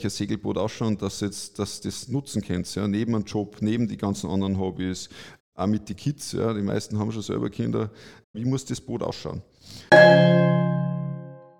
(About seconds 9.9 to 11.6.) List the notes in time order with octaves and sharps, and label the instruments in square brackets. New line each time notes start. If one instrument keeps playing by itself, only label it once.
[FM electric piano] C#3 F3 [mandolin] C5 G#5 [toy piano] D#5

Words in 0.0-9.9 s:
ein Segelboot ausschauen, dass dass das nutzen könnt, ja, neben einem Job, neben die ganzen anderen Hobbys, auch mit den Kids, ja, die meisten haben schon selber Kinder, wie muss das Boot ausschauen?